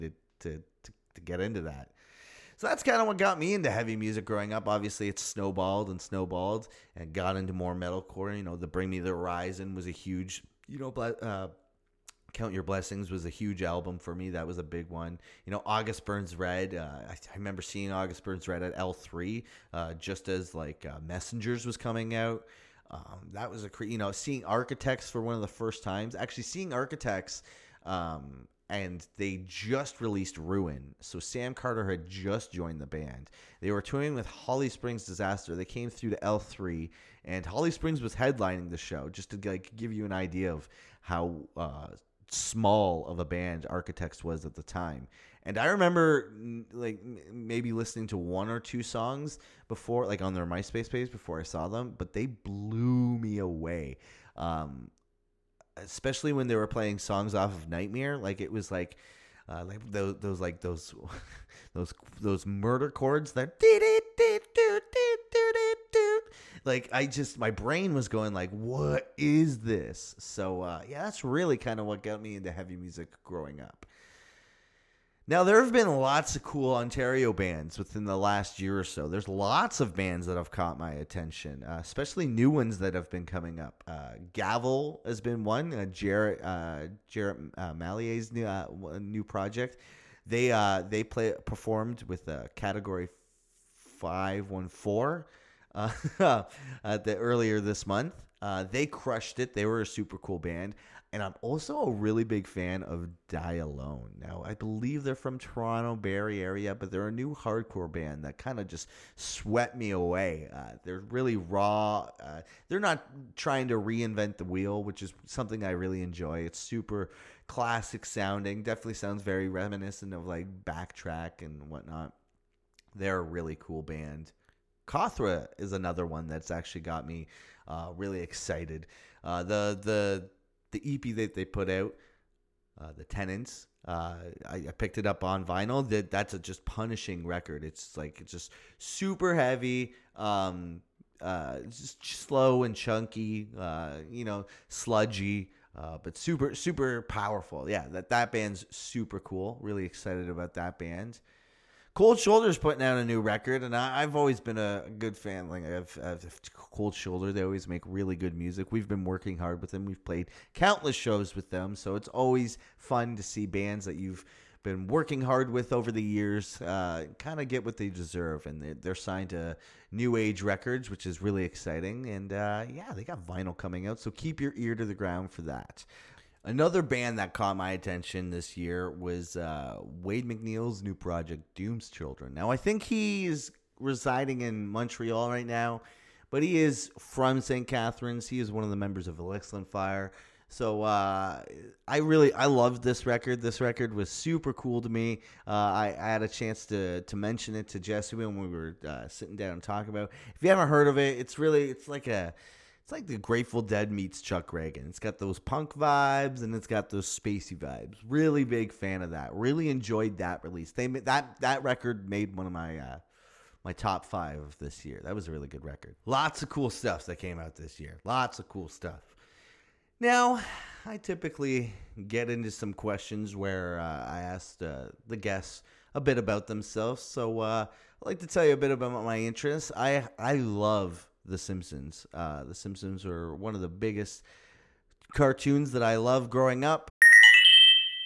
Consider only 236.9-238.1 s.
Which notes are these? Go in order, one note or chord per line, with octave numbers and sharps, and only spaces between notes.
A#6
B6
F#7
E7
G7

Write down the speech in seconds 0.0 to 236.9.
to, to, to to get into that so that's kind of what got me into heavy music growing up obviously it snowballed and snowballed and got into more metalcore you know the bring me the horizon was a huge you know uh, Count Your Blessings was a huge album for me. That was a big one. You know, August Burns Red. Uh, I, I, remember seeing August Burns Red at L3 uh, just as like uh, Messengers was coming out. Um, that was a you know seeing Architects for one of the first times. Actually, seeing Architects, um, and they just released Ruin. So Sam Carter had just joined the band. They were touring with Holly Springs Disaster. They came through to L three, and Holly Springs was headlining the show. Just to like give you an idea of how uh, small of a band Architects was at the time. And I remember like maybe listening to one or two songs before, like on their MySpace page before I saw them, but they blew me away. Um, especially when they were playing songs off of Nightmare, like it was like. Uh, like those, those like those, those, those murder chords that like I just my brain was going like, what is this? So uh, yeah, that's really kind of what got me into heavy music growing up. Now there have been lots of cool Ontario bands within the last year or so. There's lots of bands that have caught my attention, uh, especially new ones that have been coming up. Uh, Gavel has been one. Uh, Jarrett uh, Jarrett uh, Mallier's new uh, new project. They uh, they play performed with a Category Five One Four uh, uh, the, earlier this month. Uh, they crushed it. They were a super cool band. And I'm also a really big fan of Die Alone. Now, I believe they're from Toronto, Barrie area, but they're a new hardcore band that kind of just swept me away. Uh, they're really raw. Uh, they're not trying to reinvent the wheel, which is something I really enjoy. It's super classic sounding. Definitely sounds very reminiscent of like Backtrack and whatnot. They're a really cool band. Kothra is another one that's actually got me uh, really excited. Uh, the the the EP that they put out, uh, the Tenants. Uh, I, I, picked it up on vinyl. That that's a just punishing record. It's like it's just super heavy. Um, uh, just slow and chunky. Uh, you know, sludgy. but super super powerful. Yeah, that that band's super cool. Really excited about that band. Cold Shoulder's putting out a new record, and I, have always been a good fan. Like of, Cold Shoulder, they always make really good music. We've been working hard with them. We've played countless shows with them, so it's always fun to see bands that you've been working hard with over the years uh, kind of get what they deserve. And they're, they're, signed to New Age Records, which is really exciting. And uh, yeah, they got vinyl coming out, so keep your ear to the ground for that. Another band that caught my attention this year was uh, Wade MacNeil's new project, Doom's Children. Now, I think he is residing in Montreal right now, but he is from St. Catharines. He is one of the members of Alexisonfire. So uh, I really I loved this record. This record was super cool to me. Uh, I, I, had a chance to to mention it to Jesse when we were uh, sitting down and talking about. It. If you haven't heard of it, it's really it's like a it's like the Grateful Dead meets Chuck Ragan. It's got those punk vibes and it's got those spacey vibes. Really big fan of that. Really enjoyed that release. They that that record made one of my uh, my top five of this year. That was a really good record. Lots of cool stuff that came out this year. Lots of cool stuff. Now, I typically get into some questions where uh, I asked uh, the guests a bit about themselves. So uh, I'd like to tell you a bit about my interests. I I love the Simpsons. Uh, the Simpsons were one of the biggest cartoons that I loved growing up.